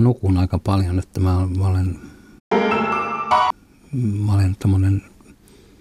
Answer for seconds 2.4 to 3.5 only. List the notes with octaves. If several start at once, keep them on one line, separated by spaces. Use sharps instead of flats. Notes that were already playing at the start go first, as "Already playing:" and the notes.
G#3 A#3 G4 A4 A#4
D2 E6 E7
D6
D#5 F#5 A#5 B5 C#6 D6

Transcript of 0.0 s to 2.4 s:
nukun aika paljon, että mä, mä olen,